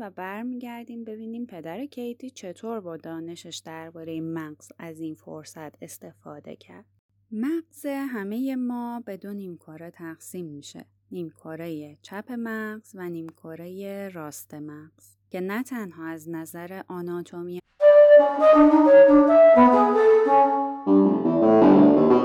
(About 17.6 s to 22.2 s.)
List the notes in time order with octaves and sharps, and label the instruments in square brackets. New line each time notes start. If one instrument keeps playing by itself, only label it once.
[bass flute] D5
C#4
D#5
D4
D#4
C#5
D4
E5
B3
G#4
A4
C#4
[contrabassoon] G2
F1
E2
A2
G1
D2
D#2
B2